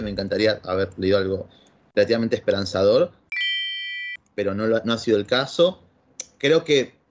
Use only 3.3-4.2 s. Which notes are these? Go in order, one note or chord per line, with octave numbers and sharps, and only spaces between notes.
B6 D7 G7